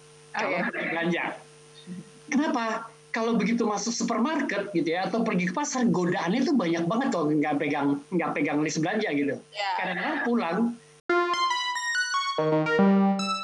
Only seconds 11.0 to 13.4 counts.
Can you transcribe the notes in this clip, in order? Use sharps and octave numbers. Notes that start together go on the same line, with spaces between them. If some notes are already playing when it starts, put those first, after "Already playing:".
F4
C6
B5
A#6
F#6
C#6
D#3
D#3
A#4
G3
E6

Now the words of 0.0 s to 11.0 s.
Kalau oh, yeah. belanja. Kenapa? kalau begitu masuk supermarket gitu ya atau pergi ke pasar godaannya itu banyak banget kalau nggak pegang nggak pegang list belanja gitu. Yeah. Karena pulang